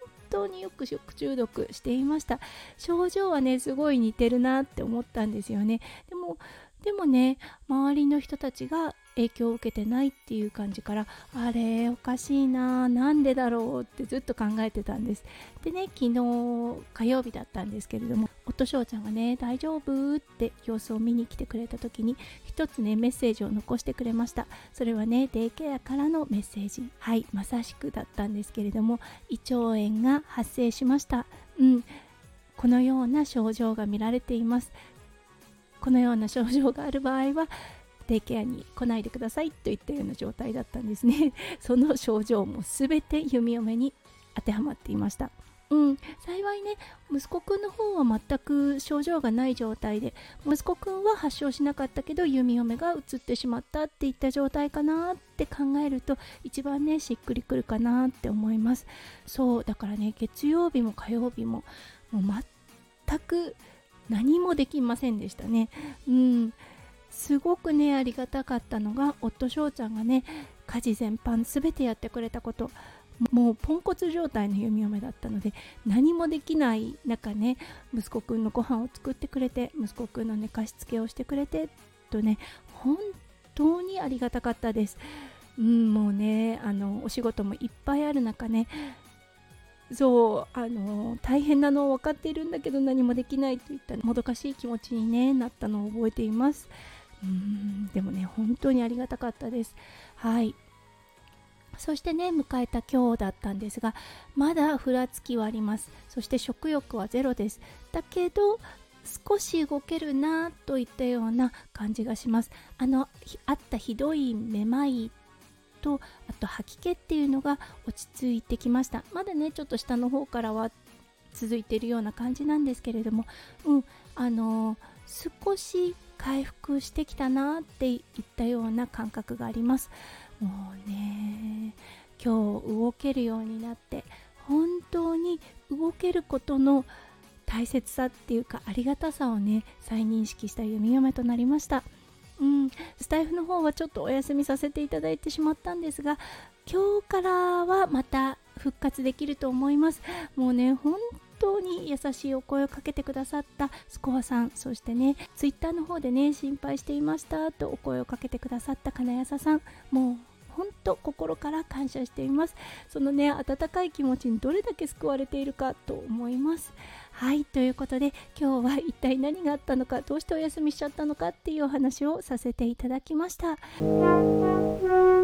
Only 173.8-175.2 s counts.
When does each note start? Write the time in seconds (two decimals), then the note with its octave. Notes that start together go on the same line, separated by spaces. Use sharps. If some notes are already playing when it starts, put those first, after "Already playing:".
Already playing: G#2 D#3
174.01 F4
174.41 F#4
174.82 F#4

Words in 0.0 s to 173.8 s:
当によく食中毒していました。症状はねすごい似てるなって思ったんですよね。でもでもね周りの人たちが影響を受けてないっていう感じからあれおかしいななんでだろうってずっと考えてたんです。でね昨日火曜日だったんですけれども夫翔ちゃんがね大丈夫って様子を見に来てくれた時に一つねメッセージを残してくれました。それはねデイケアからのメッセージ。はいまさしくだったんですけれども胃腸炎が発生しました。うんこのような症状が見られています。このような症状がある場合はデイケアに来ないでくださいといったような状態だったんですね。その症状も全て弓嫁に当てはまっていました。うん、幸いね息子くんの方は全く症状がない状態で息子くんは発症しなかったけど弓嫁が移ってしまったっていった状態かなって考えると一番ねしっくりくるかなって思います。そうだからね月曜日も火曜日ももう全く何もできませんでしたね。うん。すごくねありがたかったのが夫翔ちゃんがね家事全般全てやってくれたこと。もうポンコツ状態の弓嫁だったので何もできない中ね息子くんのご飯を作ってくれて息子くんの寝かしつけをしてくれてとね本当にありがたかったです。うんもうねあのお仕事もいっぱいある中ねそうあの大変なのを分かっているんだけど何もできないといったもどかしい気持ちに、ね、なったのを覚えています。うんでもね本当にありがたかったです。はい。そしてね迎えた今日だったんですがまだふらつきはあります。そして食欲はゼロです。だけど少し動けるなといったような感じがします。あのあったひどいめまいとあと吐き気っていうのが落ち着いてきました。まだねちょっと下の方からは続いているような感じなんですけれどもうんあのー、少し回復してきたなっていったような感覚があります。もうね今日動けるようになって本当に動けることの大切さっていうかありがたさをね再認識した弓嫁となりました。うんスタイフの方はちょっとお休みさせていただいてしまったんですが今日からはまた復活できると思います。もうね本当に優しいお声をかけてくださったスコアさんそしてねツイッターの方でね心配していましたとお声をかけてくださった金谷さんもう本当心から感謝しています。そのね温かい気持ちにどれだけ救われているかと思います。はいということで今日は一体何があったのかどうしてお休みしちゃったのかっていうお話をさせていただきました。